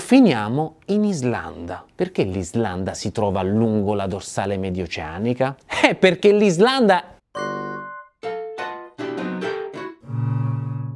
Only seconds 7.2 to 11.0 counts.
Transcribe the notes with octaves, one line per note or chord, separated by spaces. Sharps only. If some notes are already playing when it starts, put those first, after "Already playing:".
G1 F#4 D5 C6 D6 F#6 A#6 C7
A4 F5
F4 B4 D#5 F#5 A5
B2 D4 E4 G4
F#3 B3 C4 D#4
G4 A4 A#4 E5 F#5 G5
D3 E4 F#4
A#2 C#3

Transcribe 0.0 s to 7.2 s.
finiamo in Islanda. Perché l'Islanda si trova lungo la dorsale medioceanica? Eh, perché l'Islanda